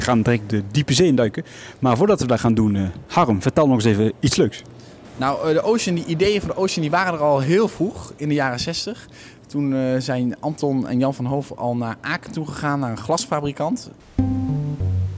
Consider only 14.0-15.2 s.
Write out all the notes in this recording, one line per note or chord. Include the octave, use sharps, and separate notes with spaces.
G2 C4
D3
F#2